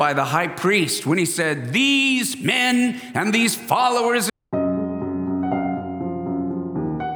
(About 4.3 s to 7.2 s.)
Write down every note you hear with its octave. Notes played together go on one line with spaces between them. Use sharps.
F#2 D#5
G#3
F#2
F#2
F#5
F#2 F5
F#2
F3
F#2
F3
D#2
F#5